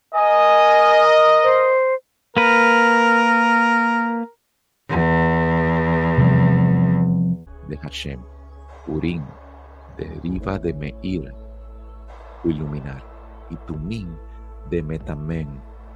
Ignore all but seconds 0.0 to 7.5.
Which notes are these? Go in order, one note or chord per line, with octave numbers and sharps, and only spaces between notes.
A#4 D#5 G#5
C5
A#3 A#4 B4
E2
C3 F3 G3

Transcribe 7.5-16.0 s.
de Hashem. Urim deriva de Meir, iluminar, y Tumim de Metamen,